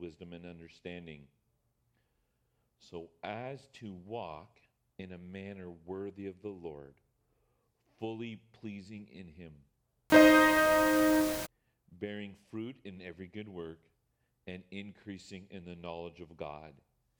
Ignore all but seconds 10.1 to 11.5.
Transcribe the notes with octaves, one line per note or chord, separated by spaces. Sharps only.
D#4 C5 D#5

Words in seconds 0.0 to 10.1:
wisdom and understanding, so as to walk in a manner worthy of the Lord, fully pleasing in him,